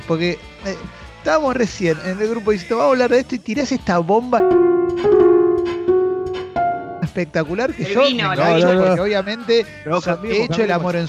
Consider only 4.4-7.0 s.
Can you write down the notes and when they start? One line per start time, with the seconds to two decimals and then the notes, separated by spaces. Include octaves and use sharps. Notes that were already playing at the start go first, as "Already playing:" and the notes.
Already playing: F#4 F5
4.51 F4
5.04 G#4
5.12 F#4
5.20 F4
5.88 F#4
6.56 F5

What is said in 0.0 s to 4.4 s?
Porque eh, estábamos recién en el grupo diciendo, vamos a hablar de esto y tirás esta bomba